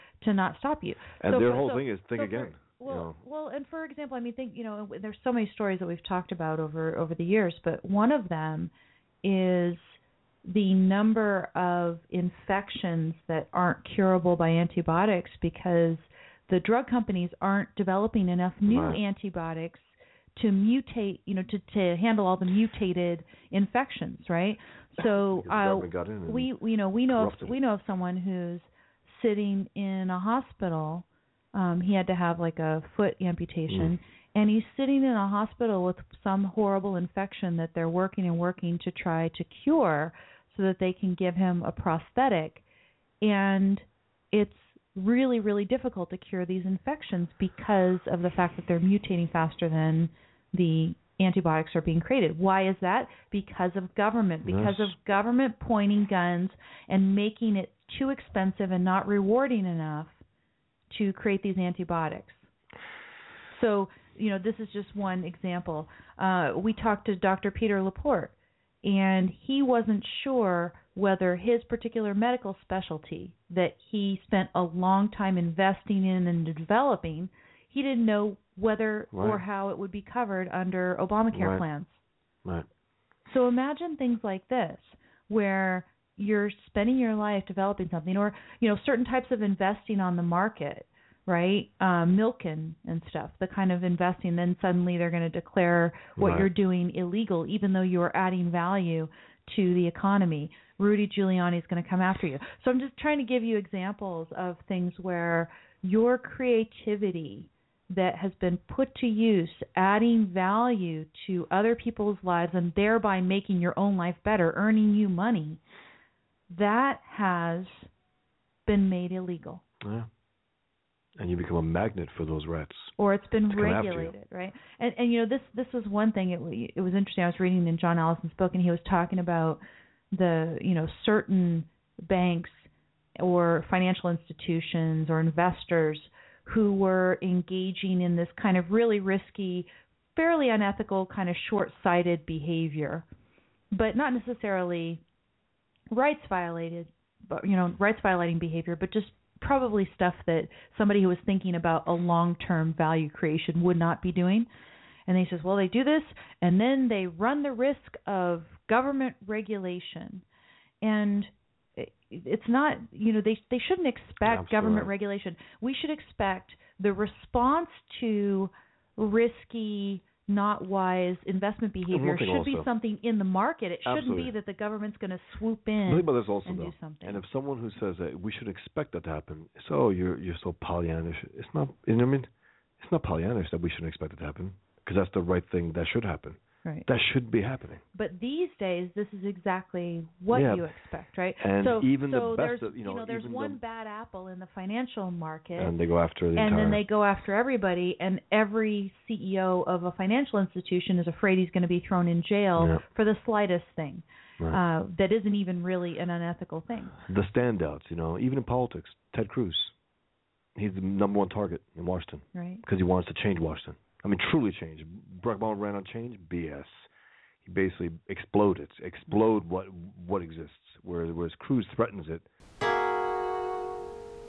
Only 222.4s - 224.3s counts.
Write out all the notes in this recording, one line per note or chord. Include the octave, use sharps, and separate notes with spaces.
A#3 E4 F#4 G#4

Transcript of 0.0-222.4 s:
to not stop you. And So their whole so- thing is think so for- again. you well, know. well, and for example, I mean, think you know, there's so many stories that we've talked about over over the years, but one of them is the number of infections that aren't curable by antibiotics because the drug companies aren't developing enough new Right. antibiotics to mutate, you know, to to handle all the mutated infections, right? So uh, in we you know we know of, we know of someone who's sitting in a hospital. Um, he had to have like a foot amputation, Mm. and he's sitting in a hospital with some horrible infection that they're working and working to try to cure, so that they can give him a prosthetic. And it's really really difficult to cure these infections because of the fact that they're mutating faster than the antibiotics are being created. Why is that? Because of government, because Yes. of government pointing guns and making it too expensive and not rewarding enough to create these antibiotics. So, you know, this is just one example. Uh, we talked to Dr. Peter Laporte, and he wasn't sure whether his particular medical specialty that he spent a long time investing in and developing, he didn't know whether or how it would be covered under Obamacare Right. plans. Right. So imagine things like this, where you're spending your life developing something, or you know, certain types of investing on the market, right? Um, Milken stuff, the kind of investing. Then suddenly they're going to declare what Right. you're doing illegal, even though you are adding value to the economy. Rudy Giuliani is going to come after you. So I'm just trying to give you examples of things where your creativity that has been put to use adding value to other people's lives and thereby making your own life better, earning you money, that has been made illegal Yeah. And you become a magnet for those rats. or it's been To come after you. regulated, right? And and you know this this was one thing. It it was interesting. I was reading in John Allison's book, and he was talking about the you know certain banks or financial institutions or investors who were engaging in this kind of really risky, fairly unethical, kind of short-sighted behavior, but not necessarily rights violated, but you know rights violating behavior, but just probably stuff that somebody who was thinking about a long-term value creation would not be doing. And he says, well, they do this, and then they run the risk of government regulation, and it's not, you know, they they shouldn't expect Absolutely. government regulation. We should expect the response to risky, not wise investment behavior should be something in the market. It shouldn't Absolutely. be that the government's going to swoop in. Also, and though. do something. And if someone who says that we should expect that to happen, so oh, you're you're so Pollyannish. It's not. You know I mean? It's not Pollyannish that we shouldn't expect it to happen because that's the right thing that should happen. Right. That should be happening. But these days, this is exactly what Yeah. you expect, right? And so, even the so best there's, of- you know, there's even one the- bad apple in the financial market, And they go after the and entire. then they go after everybody, and every CEO of a financial institution is afraid he's going to be thrown in jail Yeah. for the slightest thing Right. uh, that isn't even really an unethical thing. the standouts, you know, even in politics, Ted Cruz, he's the number one target in Washington Right. because he wants to change Washington. I mean, truly changed. Obama ran on change, BS. He basically exploded, explode what what exists. Whereas, whereas Cruz threatens it.